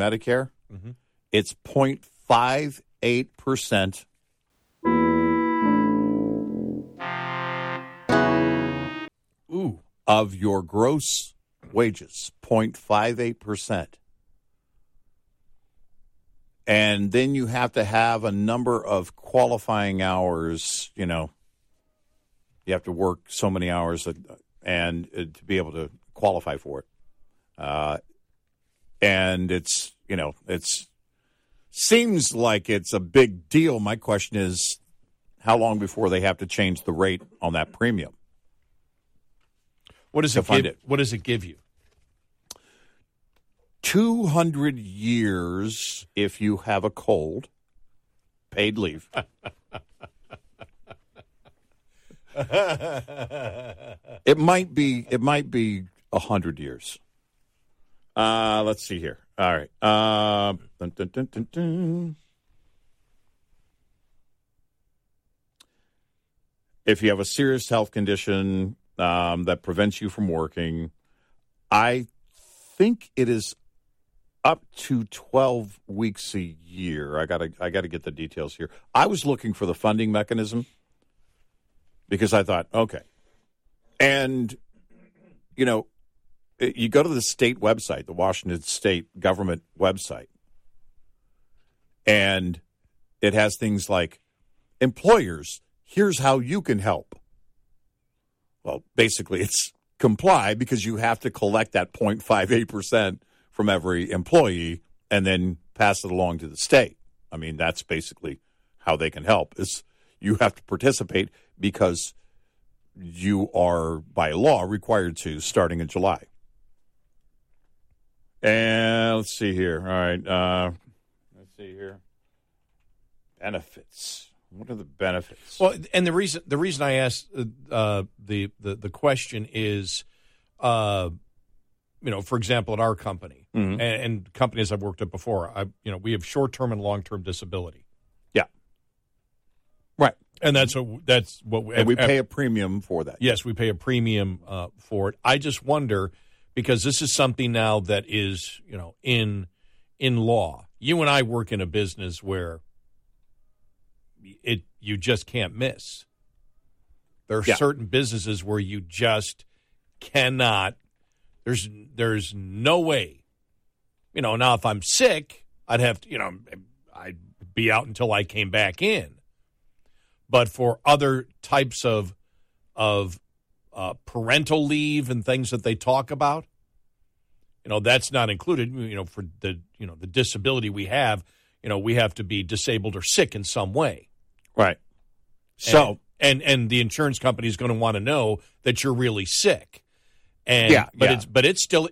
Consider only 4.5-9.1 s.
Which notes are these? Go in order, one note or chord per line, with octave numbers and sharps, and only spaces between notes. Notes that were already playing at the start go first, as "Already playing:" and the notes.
E2 A#3 E4 F#4 B4
A1 A3 D4
F1
C3 F3
E2 C#3 F#3 B3 D#4 E4 G#4